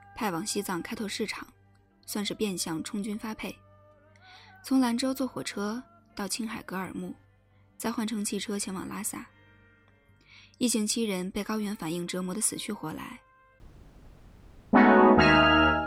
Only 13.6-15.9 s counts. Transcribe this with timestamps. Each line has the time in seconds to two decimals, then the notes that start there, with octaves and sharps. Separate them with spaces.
14.73 G#3 A3 B3 C#4 D#4 F#4
15.17 D#2 D#4 E5 G#5 F6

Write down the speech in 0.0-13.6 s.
派往西藏开拓市场，算是变相充军发配。从兰州坐火车到青海格尔木，再换乘汽车前往拉萨。一行七人被高原反应折磨得死去活来，